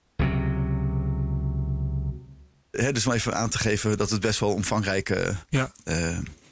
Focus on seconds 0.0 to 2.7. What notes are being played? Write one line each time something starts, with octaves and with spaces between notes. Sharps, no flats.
C#2 C3 F#3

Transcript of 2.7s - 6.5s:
Hè, dus om even aan te geven dat het best wel omvangrijke ja. eh,